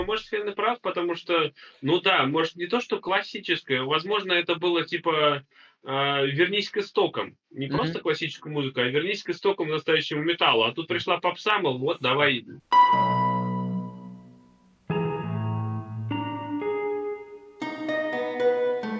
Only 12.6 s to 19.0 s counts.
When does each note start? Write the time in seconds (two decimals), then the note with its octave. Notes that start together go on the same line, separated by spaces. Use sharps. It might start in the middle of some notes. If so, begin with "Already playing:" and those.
12.72 B5
12.93 B1
14.90 E3 G#4 A5 A#5
15.23 A2
16.11 D4 A#5
16.61 G#4
17.62 D#4
17.89 D#5
18.13 B3
18.40 B4
18.83 A3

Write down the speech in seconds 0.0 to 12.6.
может, Фен и прав, потому что, ну да, может, не то, что классическое, возможно, это было типа э, вернись к истокам. Не Мгм. просто классическую музыку, а вернись к истокам настоящему металлу. А тут пришла попса, мол, вот, давай,